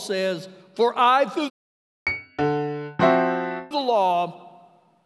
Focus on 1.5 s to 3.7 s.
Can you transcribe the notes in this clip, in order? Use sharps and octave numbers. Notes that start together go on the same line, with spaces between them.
C#7
D3
F3 C4 F#4 C5 E5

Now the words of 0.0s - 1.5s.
says, For I, through